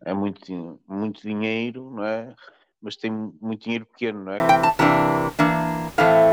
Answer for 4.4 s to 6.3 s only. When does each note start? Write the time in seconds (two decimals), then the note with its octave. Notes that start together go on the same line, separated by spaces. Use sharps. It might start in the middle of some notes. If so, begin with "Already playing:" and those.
Already playing: C3 E3 A3 C4
4.49 G5
4.63 A5
4.79 C3 E3 A#3 D4 A5
5.39 E3 A#3 D4
5.98 A2 E3 A3 C4 F5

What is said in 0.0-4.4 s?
é muito, muito dinheiro, não é? Mas tem muito dinheiro pequeno, não é?